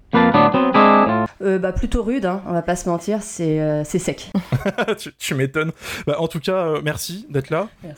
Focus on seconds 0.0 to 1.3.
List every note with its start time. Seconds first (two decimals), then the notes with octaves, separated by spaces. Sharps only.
0.13 F2 A#3 B4 F5 A5
0.34 A2 D3 F#3 B3 D4
0.54 F#3 B3 C4
0.74 G#3 C4 D4 E4 G#4
1.06 A2 F4